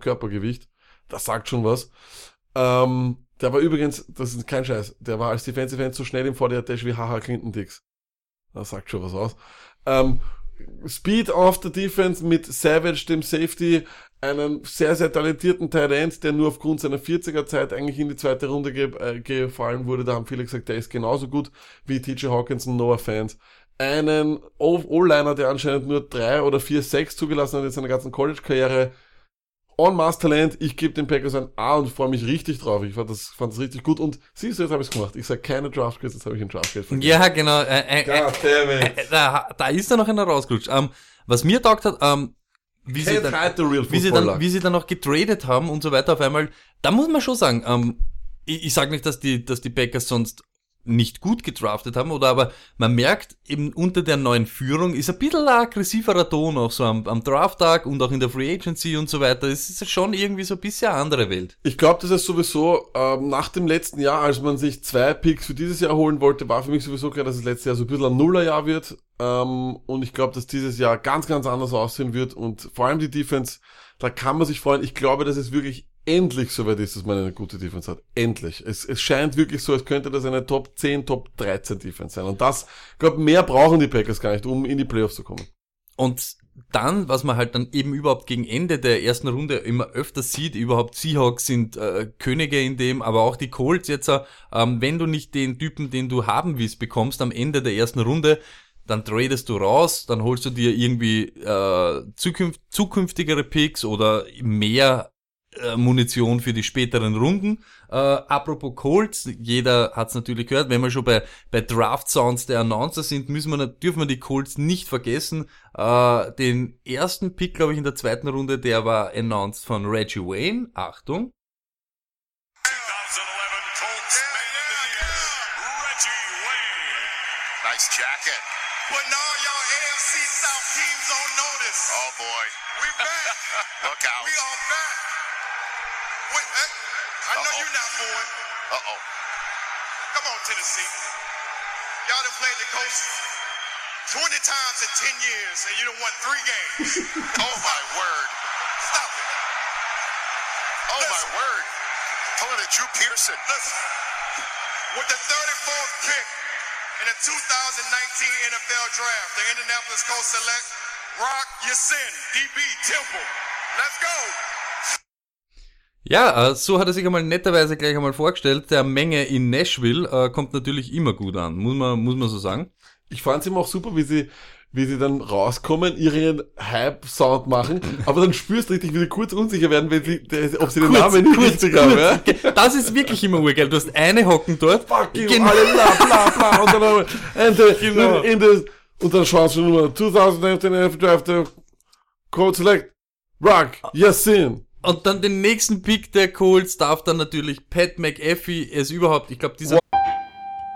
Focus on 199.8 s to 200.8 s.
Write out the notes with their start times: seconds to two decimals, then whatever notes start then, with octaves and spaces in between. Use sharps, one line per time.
199.93 G5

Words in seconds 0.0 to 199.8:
Körpergewicht. Das sagt schon was. Ähm, der war übrigens, das ist kein Scheiß, der war als Defensive End so schnell im 40 Dash wie Haha Clinton Dix. Das sagt schon was aus. Ähm, Speed auf der Defense mit Savage, dem Safety, einen sehr, sehr talentierten End, der nur aufgrund seiner 40er Zeit eigentlich in die zweite Runde ge äh, gefallen wurde. Da haben viele gesagt, der ist genauso gut wie TJ Hawkinson, Noah Fans. Einen O-Liner, der anscheinend nur drei oder vier Sacks zugelassen hat in seiner ganzen College-Karriere. On Mass Talent, ich gebe den Packers ein A und freue mich richtig drauf. Ich fand das, fand das richtig gut. Und siehst du, jetzt habe ich es gemacht. Ich sage keine Draft Grades, jetzt habe ich einen Draft Grade. Ja, genau. Äh, äh, äh, God damn it. äh, da, da ist da noch einer rausgerutscht. Ähm, was mir taugt hat, ähm, wie sie, dann, hide the real wie, sie dann, wie sie dann noch getradet haben und so weiter auf einmal, da muss man schon sagen, ähm, ich, ich sage nicht, dass die, dass die Packers sonst nicht gut gedraftet haben, oder aber man merkt eben unter der neuen Führung ist ein bisschen ein aggressiverer Ton auch so am, am Drafttag und auch in der Free Agency und so weiter. Es ist schon irgendwie so ein bisschen eine andere Welt. Ich glaube, das ist sowieso ähm, nach dem letzten Jahr, als man sich zwei Picks für dieses Jahr holen wollte, war für mich sowieso klar, dass das letzte Jahr so ein bisschen ein Nullerjahr wird. Ähm, und ich glaube, dass dieses Jahr ganz, ganz anders aussehen wird. Und vor allem die Defense, da kann man sich freuen. Ich glaube, dass es wirklich endlich soweit ist, dass man eine gute Defense hat. Endlich. Es, es scheint wirklich so, als könnte das eine Top 10, Top 13 Defense sein. Und das, ich glaube, mehr brauchen die Packers gar nicht, um in die Playoffs zu kommen. Und dann, was man halt dann eben überhaupt gegen Ende der ersten Runde immer öfter sieht, überhaupt Seahawks sind äh, Könige in dem, aber auch die Colts jetzt, äh, ähm, wenn du nicht den Typen, den du haben willst, bekommst am Ende der ersten Runde, dann tradest du raus, dann holst du dir irgendwie äh, zukünft, zukünftigere Picks oder mehr äh, Munition für die späteren Runden. Äh, apropos Colts, jeder hat es natürlich gehört, wenn wir schon bei, bei Draft Sounds der Announcer sind, müssen wir, dürfen wir die Colts nicht vergessen. Äh, den ersten Pick, glaube ich, in der zweiten Runde, der war announced von Reggie Wayne. Achtung. Born. Uh oh. Come on, Tennessee. Y'all done played the coast 20 times in 10 years, and you done won three games. Oh my word. Stop it. Oh my Listen. word. Pulling a Drew Pearson. Listen, with the 34th pick in the 2019 NFL Draft, the Indianapolis Colts select Rock Yasin, DB Temple. Let's go. Ja, äh, so hat er sich einmal netterweise gleich einmal vorgestellt. Der Menge in Nashville äh, kommt natürlich immer gut an, muss man, muss man so sagen. Ich fand's immer auch super, wie sie, wie sie dann rauskommen, ihren Hype-Sound machen, aber dann spürst du richtig, wie sie kurz unsicher werden, wenn sie, ob sie den Namen nicht richtig haben, ja? Das ist wirklich immer urgeil. Du hast eine hocken dort. Fuck you, Genau. alle bla bla bla, und dann, and the, Genau. in the, und dann schaust du nur 2019 NFL Draft, Code Select, Rock, Yasin. Und dann den nächsten Pick der Colts darf dann natürlich Pat McAfee, er ist überhaupt, ich glaube, dieser